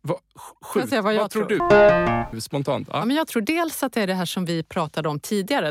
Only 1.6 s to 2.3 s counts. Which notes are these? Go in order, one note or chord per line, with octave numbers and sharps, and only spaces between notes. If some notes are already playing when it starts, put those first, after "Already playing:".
Already playing: F4
G#3
F3
A#2